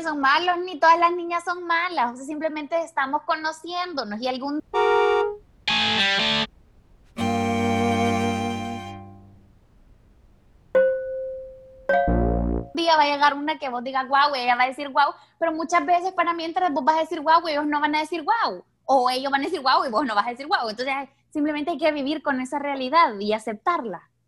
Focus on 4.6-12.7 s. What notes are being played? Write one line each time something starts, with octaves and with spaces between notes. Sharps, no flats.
F#4 G#4 A#4 A#5 D6
A3 G#5
G3
A3 D5
G2 A#3 F4 G5
C5
C#5 F5
A#1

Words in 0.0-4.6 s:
son malos, ni todas las niñas son malas, o sea, simplemente estamos conociéndonos y algún